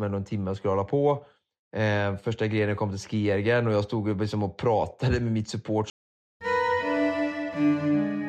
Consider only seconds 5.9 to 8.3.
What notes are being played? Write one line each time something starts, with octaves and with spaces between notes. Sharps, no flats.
A#4 B4
D4 E5
D3 D4
G#3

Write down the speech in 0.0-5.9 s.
ändå en timme jag skulle hålla på. Ehm, första grenen kom till skiergen och jag stod liksom och pratade med mitt support